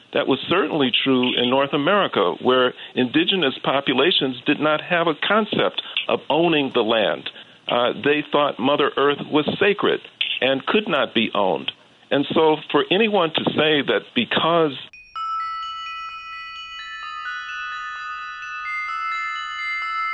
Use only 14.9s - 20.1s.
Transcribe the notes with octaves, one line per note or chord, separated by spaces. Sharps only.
D#7
E6
B6
F#7
D#7
E6
B6
F#7
A6
D#6
F#6
E7
A6
D#6
F#6
E7
C7
E6
A6
F#7
C7
E6